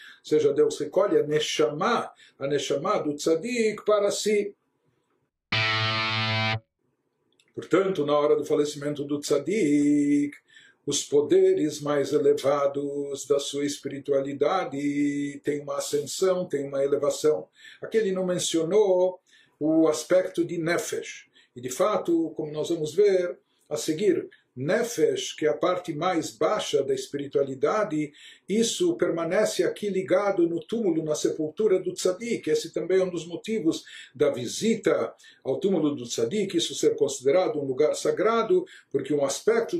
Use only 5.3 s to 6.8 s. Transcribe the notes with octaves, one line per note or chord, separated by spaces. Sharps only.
A2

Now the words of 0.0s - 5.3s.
seja, Deus recolhe a Neshama, a Neshama do Tzadik para si.